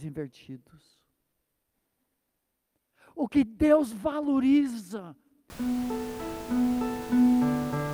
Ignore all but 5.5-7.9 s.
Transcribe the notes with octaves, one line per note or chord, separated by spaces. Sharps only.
B3
A4
E4
B3
A4
B3
D3
D3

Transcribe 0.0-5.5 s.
invertidos. O que Deus valoriza,